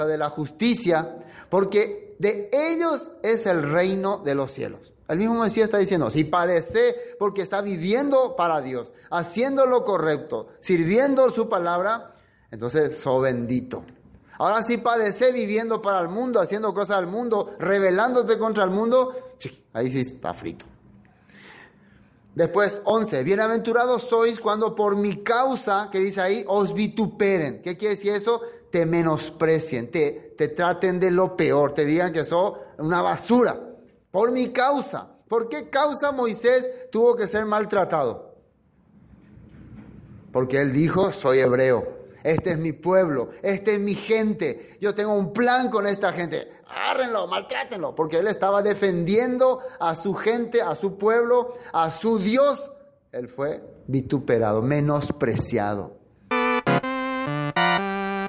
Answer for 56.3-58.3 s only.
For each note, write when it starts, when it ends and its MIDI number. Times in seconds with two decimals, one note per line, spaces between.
56.31 56.59 59
56.31 56.59 69
56.31 56.59 86
56.67 56.78 49
56.67 56.78 53
56.67 56.78 56
56.67 56.78 59
56.83 57.26 60
57.27 57.50 50
57.56 57.77 53
57.56 57.77 74
57.56 57.77 78
57.56 57.77 82
57.56 57.77 83
57.78 58.26 55